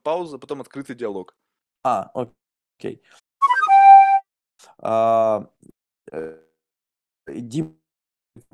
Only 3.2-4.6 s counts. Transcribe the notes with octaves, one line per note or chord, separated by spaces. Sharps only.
C#6
B5
G6
D#6
G5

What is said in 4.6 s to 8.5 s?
А, э, Дим,